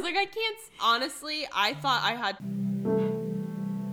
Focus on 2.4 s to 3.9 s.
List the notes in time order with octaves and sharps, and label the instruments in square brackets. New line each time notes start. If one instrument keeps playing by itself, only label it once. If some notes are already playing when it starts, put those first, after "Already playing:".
Already playing: [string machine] C3 E3 G3
[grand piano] A3